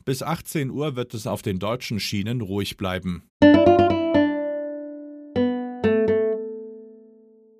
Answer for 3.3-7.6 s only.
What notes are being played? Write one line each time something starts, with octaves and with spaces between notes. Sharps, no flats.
D4
E4
F4
F4
E4
D4
B3
A3
A3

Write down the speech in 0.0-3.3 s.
Bis 18 Uhr wird es auf den deutschen Schienen ruhig bleiben.